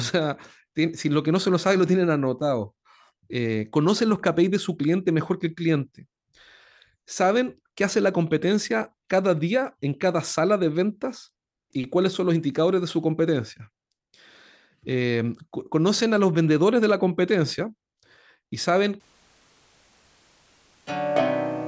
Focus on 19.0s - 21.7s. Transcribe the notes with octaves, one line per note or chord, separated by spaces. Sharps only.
F#2 D3 C#4
B2 D#3 C4 D4 E5 F#5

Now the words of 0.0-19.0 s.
sea, si lo que no se lo sabe lo tienen anotado. Eh, conocen los KPIs de su cliente mejor que el cliente. Saben qué hace la competencia cada día en cada sala de ventas y cuáles son los indicadores de su competencia. Eh, conocen a los vendedores de la competencia y saben